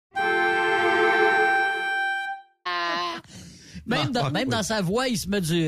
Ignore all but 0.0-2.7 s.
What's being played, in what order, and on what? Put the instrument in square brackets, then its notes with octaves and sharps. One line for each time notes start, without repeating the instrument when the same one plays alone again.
[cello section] F4 G4 A4 [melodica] G5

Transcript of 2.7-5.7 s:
Même dans, même dans sa voix, il se met du...